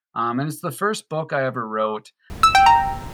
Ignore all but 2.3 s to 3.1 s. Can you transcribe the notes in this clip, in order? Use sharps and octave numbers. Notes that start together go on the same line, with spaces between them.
E6
G5
A#5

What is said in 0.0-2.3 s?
um, and it's the first book I ever wrote.